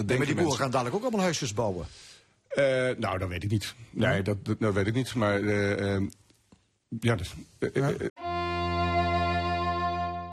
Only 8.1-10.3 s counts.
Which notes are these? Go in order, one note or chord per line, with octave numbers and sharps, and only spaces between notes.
F2 F4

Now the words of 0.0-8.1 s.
Dat Nee, maar die boeren mensen. gaan dadelijk ook allemaal huisjes bouwen. Eh, nou, dat weet ik niet. Nee, dat, dat, dat weet ik niet. Maar eh, ehm, ja, dus, eh,